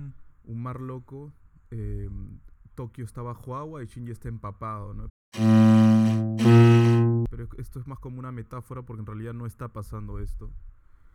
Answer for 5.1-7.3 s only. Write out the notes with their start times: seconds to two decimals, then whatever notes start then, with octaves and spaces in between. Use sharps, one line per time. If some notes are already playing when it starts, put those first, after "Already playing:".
5.38 A2
6.41 A#2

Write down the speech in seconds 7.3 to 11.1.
Pero esto es más como una metáfora porque en realidad no está pasando esto.